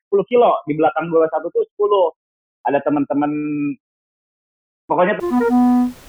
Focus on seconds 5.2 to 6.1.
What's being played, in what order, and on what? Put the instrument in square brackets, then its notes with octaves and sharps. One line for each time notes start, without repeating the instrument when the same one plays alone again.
[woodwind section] F4
B3
A#4
B3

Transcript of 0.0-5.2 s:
10 kilo. Di belakang gua satu tuh 10. Ada teman-teman, pokoknya